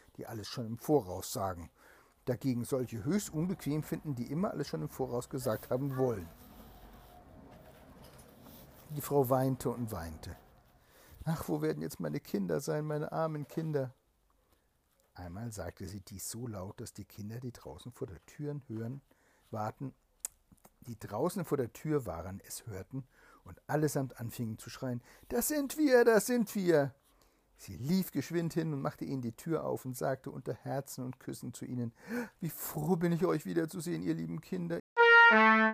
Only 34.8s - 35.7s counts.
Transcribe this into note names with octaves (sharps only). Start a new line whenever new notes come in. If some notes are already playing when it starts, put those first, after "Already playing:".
A#4
A3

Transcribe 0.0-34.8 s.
die alles schon im Voraus sagen. Dagegen solche höchst unbequem finden, die immer alles schon im Voraus gesagt haben wollen. Die Frau weinte und weinte. Ach, wo werden jetzt meine Kinder sein, meine armen Kinder? Einmal sagte sie dies so laut, dass die Kinder, die draußen vor der Tür hören, warten, die draußen vor der Tür waren, es hörten und allesamt anfingen zu schreien: Das sind wir, das sind wir! Sie lief geschwind hin und machte ihnen die Tür auf und sagte unter Herzen und Küssen zu ihnen: Wie froh bin ich, euch wiederzusehen, ihr lieben Kinder.